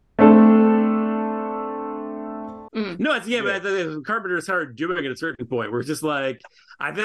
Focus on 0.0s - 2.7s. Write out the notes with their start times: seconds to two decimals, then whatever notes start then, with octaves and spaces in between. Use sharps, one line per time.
0.19 A3 C4 D4 A4